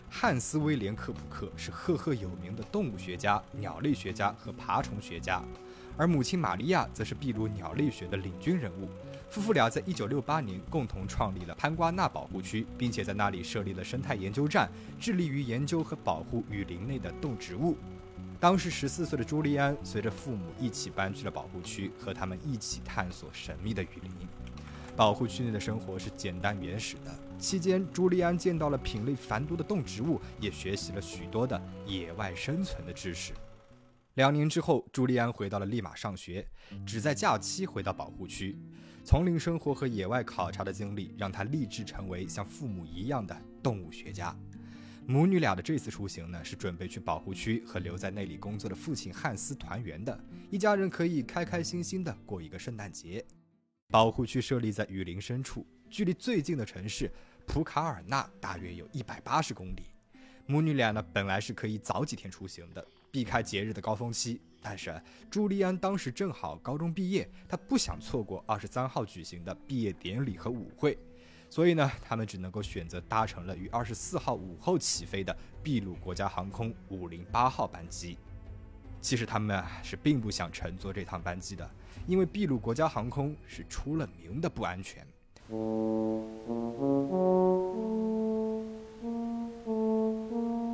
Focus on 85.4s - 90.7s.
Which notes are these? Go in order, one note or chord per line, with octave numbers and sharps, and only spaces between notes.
A2
A#2
C#3
F#3
A3
A#3
A3
A#3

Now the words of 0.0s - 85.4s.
汉斯·威廉·科普克是赫赫有名的动物学家、鸟类学家和爬虫学家，而母亲玛利亚则是秘鲁鸟类学的领军人物。夫妇俩在1968年共同创立了潘瓜纳保护区，并且在那里设立了生态研究站，致力于研究和保护雨林内的动植物。当时14岁的朱利安随着父母一起搬去了保护区，和他们一起探索神秘的雨林。保护区内的生活是简单原始的。期间，朱利安见到了品类繁多的动植物，也学习了许多的野外生存的知识。两年之后，朱利安回到了利马上学，只在假期回到保护区。丛林生活和野外考察的经历让他立志成为像父母一样的动物学家。母女俩的这次出行呢，是准备去保护区和留在那里工作的父亲汉斯团圆的，一家人可以开开心心的过一个圣诞节。保护区设立在雨林深处，距离最近的城市普卡尔纳大约有一百八十公里。母女俩呢，本来是可以早几天出行的，避开节日的高峰期。但是朱利安当时正好高中毕业，他不想错过二十三号举行的毕业典礼和舞会，所以呢，他们只能够选择搭乘了于二十四号午后起飞的秘鲁国家航空五零八号班机。其实他们啊是并不想乘坐这趟班机的，因为秘鲁国家航空是出了名的不安全。